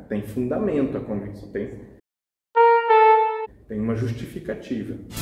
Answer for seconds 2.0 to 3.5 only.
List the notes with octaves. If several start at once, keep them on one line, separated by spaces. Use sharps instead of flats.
A#4
A4